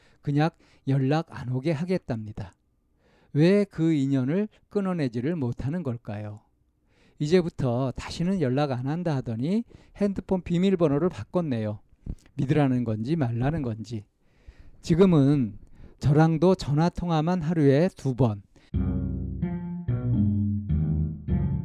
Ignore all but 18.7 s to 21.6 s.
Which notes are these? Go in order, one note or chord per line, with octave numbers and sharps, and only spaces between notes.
C2 F#2
F3
A#1 B2
G2 G#3 D4
E1 D#2
D#1 C#2 F#2 F3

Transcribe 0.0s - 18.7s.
그냥 연락 안 오게 하겠답니다. 왜 그 인연을 끊어내지를 못하는 걸까요? 이제부터 다시는 연락 안 한다 하더니 핸드폰 비밀번호를 바꿨네요. 믿으라는 건지 말라는 건지. 지금은 저랑도 전화 통화만 하루에 두 번.